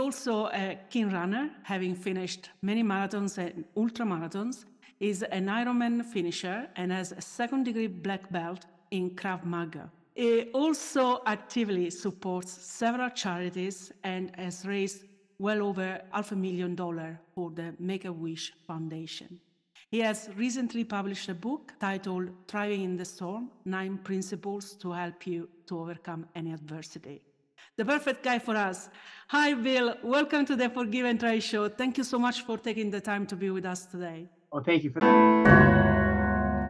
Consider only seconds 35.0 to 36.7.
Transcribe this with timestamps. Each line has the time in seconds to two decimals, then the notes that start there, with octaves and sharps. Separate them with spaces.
35.01 A3 B3 E4
35.45 G1 D2 C#3 G#3 F4 F#4 C#5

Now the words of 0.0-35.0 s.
also a keen runner, having finished many marathons and ultramarathons. He is an Ironman finisher and has a second degree black belt in Krav Maga. He also actively supports several charities and has raised well over half a million dollars for the Make a Wish Foundation. He has recently published a book titled Thriving in the Storm Nine Principles to Help You to Overcome Any Adversity. The perfect guy for us. Hi, Bill. Welcome to the Forgive and Thrive Show. Thank you so much for taking the time to be with us today. Well, thank you for